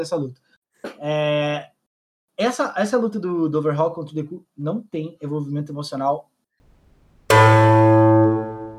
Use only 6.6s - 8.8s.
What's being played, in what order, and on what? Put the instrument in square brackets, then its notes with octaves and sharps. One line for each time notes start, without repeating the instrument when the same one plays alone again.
[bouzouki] A2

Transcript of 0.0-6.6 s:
dessa luta. É, essa, essa luta do, do Overhaul contra o Deku não tem envolvimento emocional.